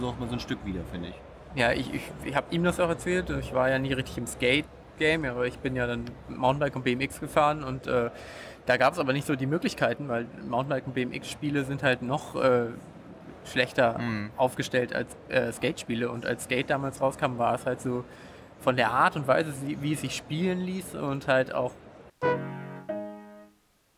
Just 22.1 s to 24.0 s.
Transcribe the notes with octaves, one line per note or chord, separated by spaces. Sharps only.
C#3 F#3 A#3 D#4 B4
G#3 D#4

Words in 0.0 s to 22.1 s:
so auch mal so ein Stück wieder, finde ich. Ja, ich, ich, ich habe ihm das auch erzählt. Ich war ja nie richtig im Skate-Game, aber ich bin ja dann Mountainbike und BMX gefahren und äh, da gab es aber nicht so die Möglichkeiten, weil Mountainbike und BMX-Spiele sind halt noch äh, schlechter Mhm. aufgestellt als äh, Skate-Spiele. Und als Skate damals rauskam, war es halt so von der Art und Weise, wie wie es sich spielen ließ und halt auch